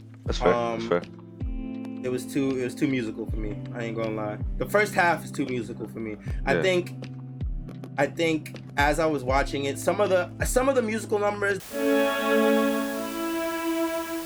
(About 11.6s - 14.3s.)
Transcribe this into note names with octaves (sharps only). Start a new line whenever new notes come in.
A3 C#4
E4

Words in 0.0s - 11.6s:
That's fair. um, that's fair. It was too, it was too musical for me. I ain't gonna lie. The first half is too musical for me. I Yeah. think, I think as I was watching it, some of the some of the musical numbers